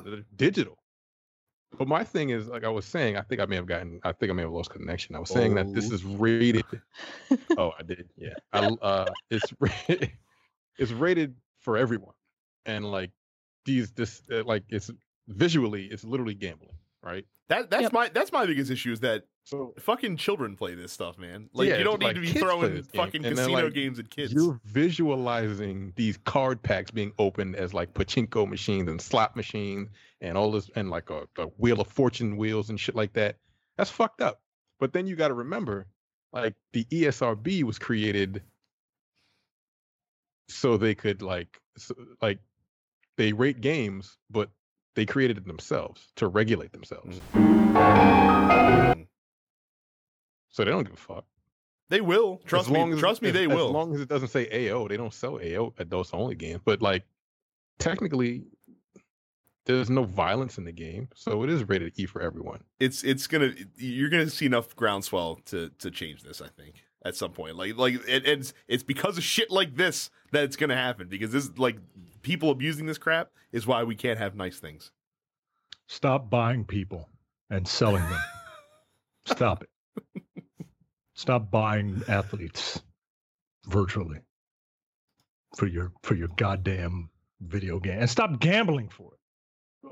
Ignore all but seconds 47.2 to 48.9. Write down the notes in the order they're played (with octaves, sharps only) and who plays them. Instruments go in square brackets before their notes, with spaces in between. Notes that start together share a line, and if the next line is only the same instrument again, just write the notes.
[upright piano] A2 D#3 G3
[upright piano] G#1 C#6 [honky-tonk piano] A4 C5 [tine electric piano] F5 F#5 G#5
[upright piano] E2 [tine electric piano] G3 C4 D4 [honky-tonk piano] A#4 G5 G#5
[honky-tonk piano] D#6
[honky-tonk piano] F3 B3 [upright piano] F5 C7 D#7
[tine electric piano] A1 [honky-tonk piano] C3 F#4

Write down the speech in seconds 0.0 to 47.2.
They're digital. But my thing is, like I was saying, I think I may have gotten, I think I may have lost connection. I was saying that this Oh. is rated. oh, I did. Yeah, I, uh, it's rated, it's rated for everyone, and like these, this, uh, like it's visually, it's literally gambling, right? That that's Yep. my that's my biggest issue is that So fucking children play this stuff, man. Like Yeah, you don't it's like need to be throwing this game, fucking and casino like, games at kids. You're visualizing these card packs being opened as like pachinko machines and slot machines and all this and like a, a wheel of fortune wheels and shit like that. That's fucked up. But then you got to remember, like the ESRB was created so they could like so, like they rate games, but they created it themselves to regulate themselves.